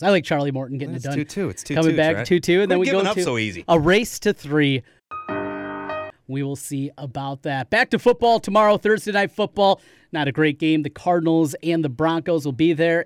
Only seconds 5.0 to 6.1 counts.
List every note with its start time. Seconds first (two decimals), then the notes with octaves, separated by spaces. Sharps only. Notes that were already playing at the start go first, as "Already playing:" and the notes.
5.11 D#6
5.29 G1 G2 G3 D#5
5.89 D#5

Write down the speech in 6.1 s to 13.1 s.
We will see about that. Back to football tomorrow, Thursday night football. Not a great game. The Cardinals and the Broncos will be there.